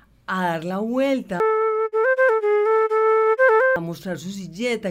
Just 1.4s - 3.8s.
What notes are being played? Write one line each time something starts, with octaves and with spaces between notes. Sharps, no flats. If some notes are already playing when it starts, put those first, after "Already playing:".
Already playing: A4
A4
C5
C5
A4
G#4
A4
A4
C5
A4
C5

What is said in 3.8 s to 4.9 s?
a mostrar su silleta,